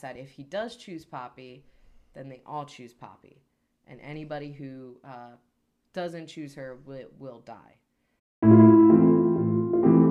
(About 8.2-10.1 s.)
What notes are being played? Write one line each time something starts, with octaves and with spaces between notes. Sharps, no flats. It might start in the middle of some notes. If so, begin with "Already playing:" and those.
A2 E4
F4
E4
E3 A3 C4 F4
A2 F4
F4
E3 A3 C4 G4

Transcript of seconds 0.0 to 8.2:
that if he does choose Poppy, then they all choose Poppy. And anybody who uh, doesn't choose her will, will die.